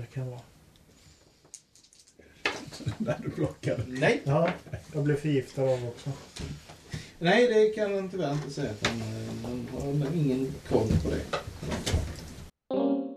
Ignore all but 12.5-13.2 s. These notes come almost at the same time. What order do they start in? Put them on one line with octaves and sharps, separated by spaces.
C4 G3 C#4 A#3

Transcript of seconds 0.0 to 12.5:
det kan vara. Där du plockade. nej, Ja, jag blev förgiftad av också. nej, det kan han tyvärr inte säga. att Han, eh, han har men ingen koll på det.